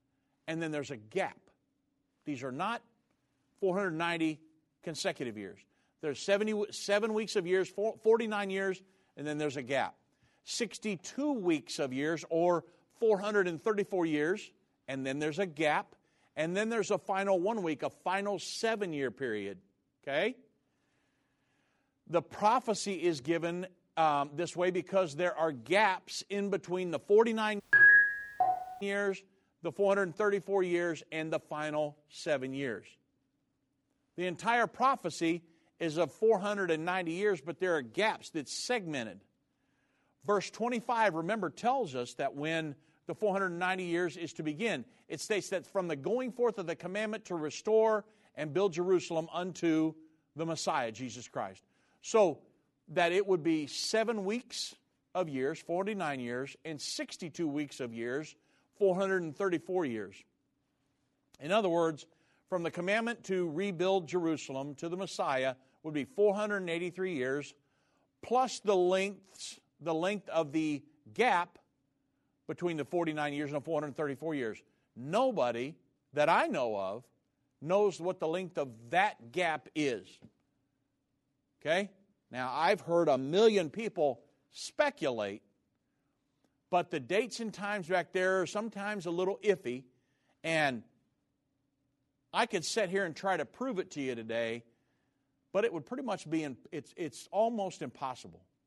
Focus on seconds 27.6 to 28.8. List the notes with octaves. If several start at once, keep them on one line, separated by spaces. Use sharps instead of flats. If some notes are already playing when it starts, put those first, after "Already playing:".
G#6
A#6
F#5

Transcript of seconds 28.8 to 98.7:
years, the 434 years, and the final seven years. The entire prophecy is of 490 years, but there are gaps that's segmented. Verse 25, remember, tells us that when the 490 years is to begin, it states that from the going forth of the commandment to restore and build Jerusalem unto the Messiah, Jesus Christ. So that it would be seven weeks of years, 49 years, and 62 weeks of years, 434 years. In other words, from the commandment to rebuild Jerusalem to the Messiah would be 483 years, plus the lengths, the length of the gap between the 49 years and the 434 years. Nobody that I know of knows what the length of that gap is. Okay? Now, I've heard a million people speculate, but the dates and times back there are sometimes a little iffy, and I could sit here and try to prove it to you today, but it would pretty much be, in, it's, it's almost impossible.